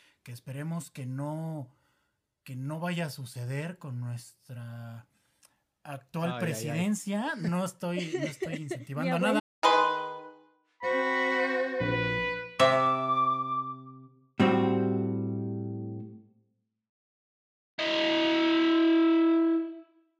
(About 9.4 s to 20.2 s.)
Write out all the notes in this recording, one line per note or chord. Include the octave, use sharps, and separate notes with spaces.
D#3 G#4 B4 C6
C4 F#4 C5 B5
A#1 B4
C3 E5 D6
A2 G3 C4 F#4
E4 D#5